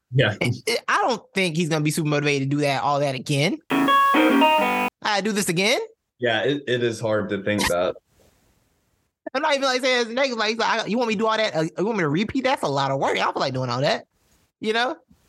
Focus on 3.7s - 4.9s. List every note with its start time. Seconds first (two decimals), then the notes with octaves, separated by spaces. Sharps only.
3.71 E2 C#3
3.88 C#5
4.14 B3 D4 D#4 F#4 A#4 C5
4.29 A#3 C#4 G4
4.41 D#5 A#5
4.58 G2 B3